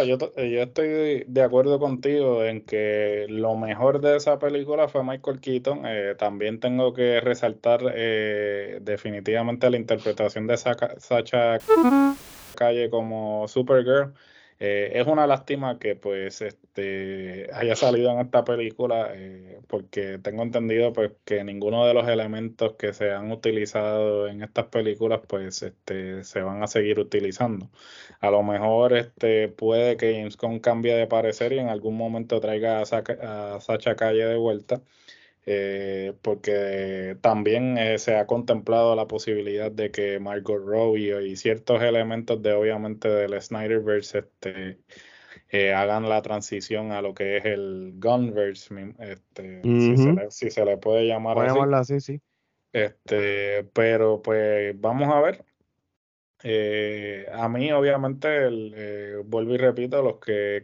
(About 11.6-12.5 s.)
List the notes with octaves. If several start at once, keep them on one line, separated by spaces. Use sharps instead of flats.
A4
E4
B3
C#4